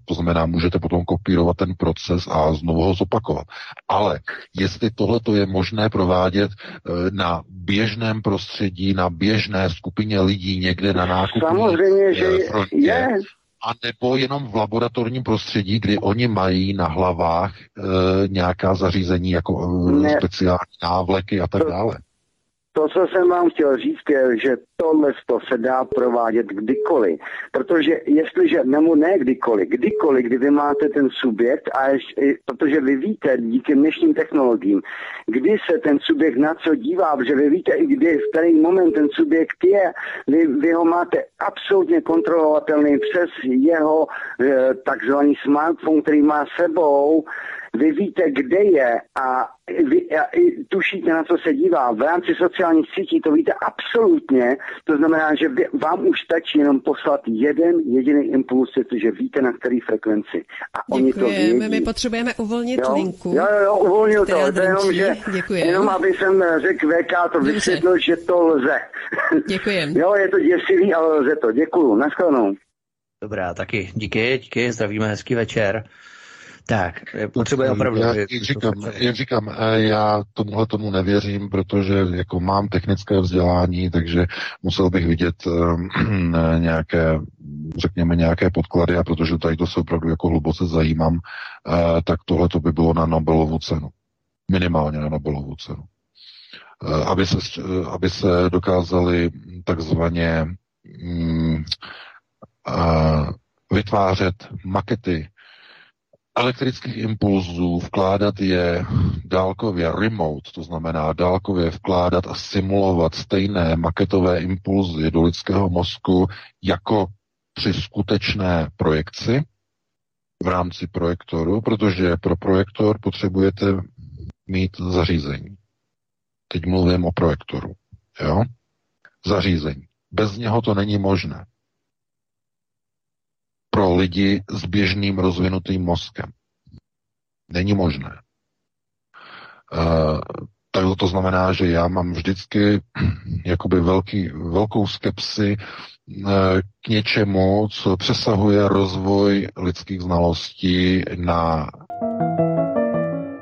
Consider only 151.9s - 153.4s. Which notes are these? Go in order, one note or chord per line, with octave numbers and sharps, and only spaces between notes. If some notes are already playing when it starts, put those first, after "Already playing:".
Already playing: F5
A#3 E5
E3 F5
E3 E5
C#4 E5
A#3 D5
E3 D5
C#4